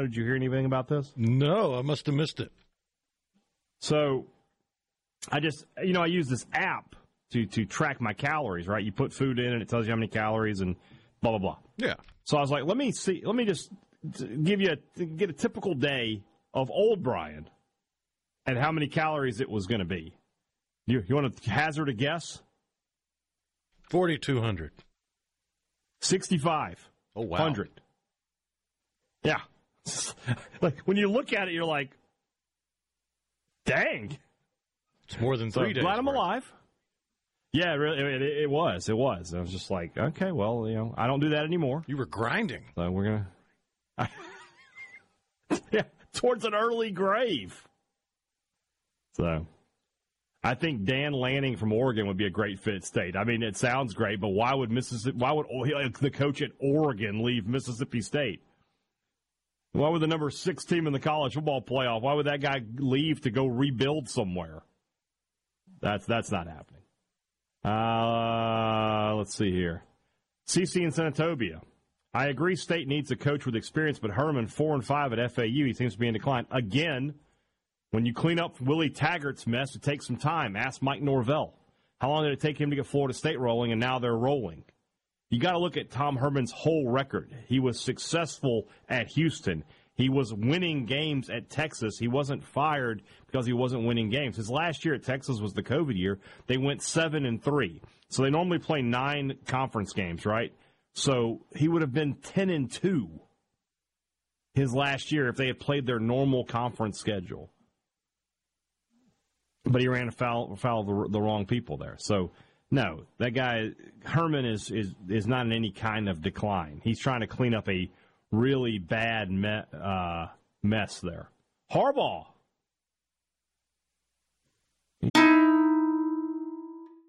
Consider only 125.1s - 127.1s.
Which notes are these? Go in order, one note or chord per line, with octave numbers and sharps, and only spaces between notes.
D#4 E4